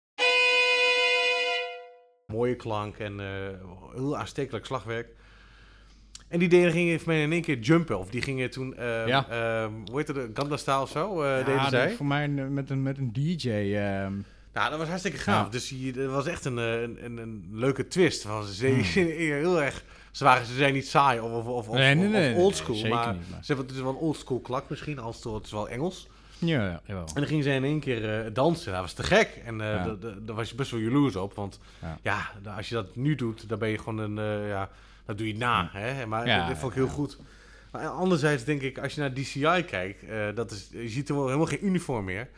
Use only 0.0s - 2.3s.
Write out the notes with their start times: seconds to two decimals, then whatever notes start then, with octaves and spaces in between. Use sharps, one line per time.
0.19 B4 F5